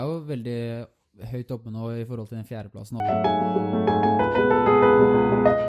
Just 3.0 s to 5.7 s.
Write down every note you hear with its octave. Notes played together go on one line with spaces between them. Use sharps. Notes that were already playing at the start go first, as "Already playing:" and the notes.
Already playing: G#2 F#5
F#3 A3 E5
G#2 G#5
F#3 A3
G#2
F#3 A3
G#2 G#5
F#3 A3 G#5
C#2 B4
B2 G#3 B4
C#2 A4
B2 G#3 G#4
C#2 B4
B2 G#3
C#2
B2 G#3
D#5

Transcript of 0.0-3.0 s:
jo veldig høyt oppe nå i forhold til den fjerdeplassen